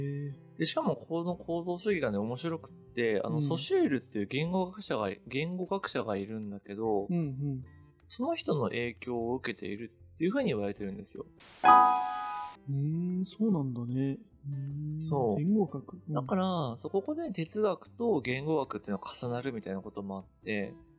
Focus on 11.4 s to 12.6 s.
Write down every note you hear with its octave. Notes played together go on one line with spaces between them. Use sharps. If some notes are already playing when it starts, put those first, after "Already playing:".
F#5 G#5 B5 D#6